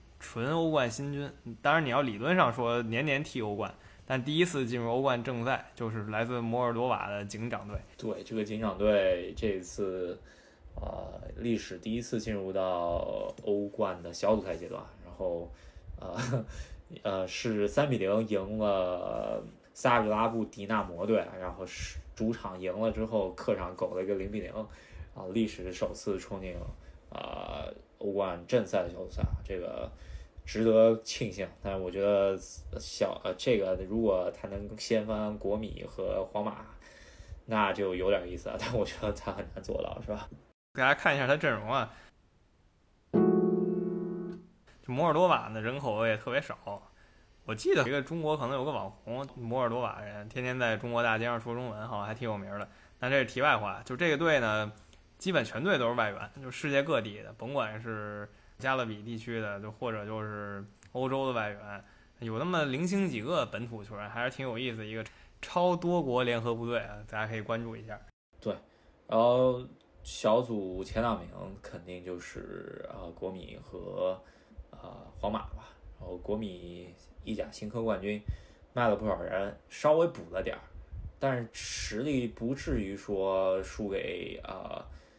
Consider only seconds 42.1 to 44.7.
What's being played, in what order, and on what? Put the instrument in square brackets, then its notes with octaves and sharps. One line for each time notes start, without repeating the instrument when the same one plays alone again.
[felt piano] F3 G#3 A3 E4 F#4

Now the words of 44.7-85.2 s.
就摩尔多瓦的人口也特别少。我记得一个中国可能有个网红摩尔多瓦人，天天在中国大街上说中文，好像还挺有名的。但这是题外话，就这个队呢，基本全队都是外援，就世界各地的，甭管是加勒比地区的，就或者就是欧洲的外援。有那么零星几个本土球员，还是挺有意思一个超多国联合部队啊，大家可以关注一下。对，然后小组前两名肯定就是呃国米和呃皇马吧。然后国米意甲新科冠军卖了不少人，稍微补了点儿，但是实力不至于说输给啊